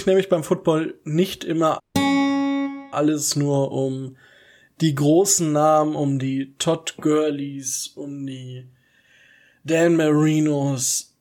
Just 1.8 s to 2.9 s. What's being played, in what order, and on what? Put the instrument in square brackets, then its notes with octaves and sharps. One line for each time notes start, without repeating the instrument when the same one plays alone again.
[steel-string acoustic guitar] C#4